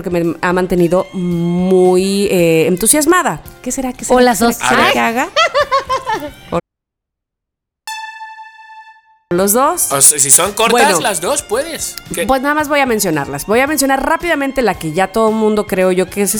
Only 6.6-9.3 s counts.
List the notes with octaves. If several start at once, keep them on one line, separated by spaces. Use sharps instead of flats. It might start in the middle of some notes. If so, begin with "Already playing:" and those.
A5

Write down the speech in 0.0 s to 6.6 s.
que me ha mantenido muy eh, entusiasmada. ¿Qué será? ¿Qué será? O las ¿Qué dos. será? ¿Qué será que haga? ¿O